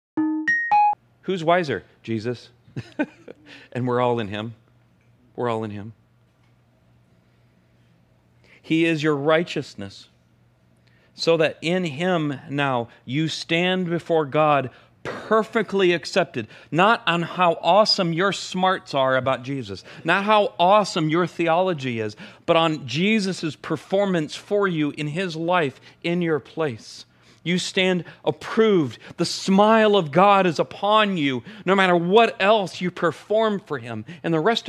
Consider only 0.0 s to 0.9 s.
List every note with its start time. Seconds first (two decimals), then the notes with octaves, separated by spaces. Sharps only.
0.17 D#4
0.48 A#6
0.71 G#5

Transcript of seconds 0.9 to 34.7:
Who's wiser? Jesus. and we're all in Him. We're all in Him. He is your righteousness, so that in Him now you stand before God perfectly accepted, not on how awesome your smarts are about Jesus, not how awesome your theology is, but on Jesus' performance for you in his life in your place. You stand approved. The smile of God is upon you, no matter what else you perform for him in the rest